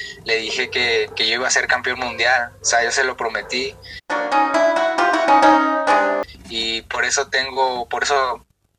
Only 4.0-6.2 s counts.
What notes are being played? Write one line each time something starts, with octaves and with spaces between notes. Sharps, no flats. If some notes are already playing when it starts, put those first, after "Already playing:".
D3 F#3 A#3 D4
C#4 D#4
D4 E4
E4 F#4
F4 G4
E4 F#4
C#4 D#4
C#4 D#4
C3 E3 G#3 C4 D4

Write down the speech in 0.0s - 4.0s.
Le dije que, que yo iba a ser campeón mundial. O sea, yo se lo prometí.